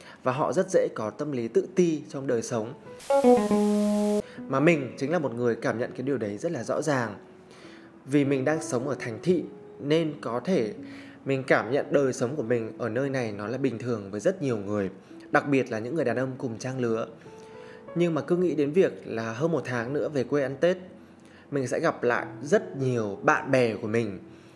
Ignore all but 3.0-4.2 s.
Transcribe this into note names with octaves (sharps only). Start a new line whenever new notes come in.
C#4
B3
G#3
G#3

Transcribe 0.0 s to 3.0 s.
và họ rất dễ có tâm lý tự ti trong đời sống.